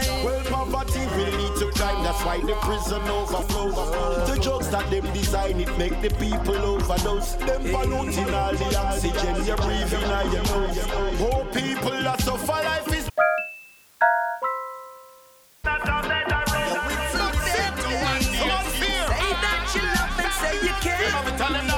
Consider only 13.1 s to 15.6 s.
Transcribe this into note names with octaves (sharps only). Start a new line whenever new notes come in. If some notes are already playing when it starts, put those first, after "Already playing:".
D#5 F5 D#6 F6 G#6 D7
E7
E5 F5 A#5 F6 F#6 G#6
C5 B5 C6 E6 B6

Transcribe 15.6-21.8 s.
is not on their Say that you love and say you care.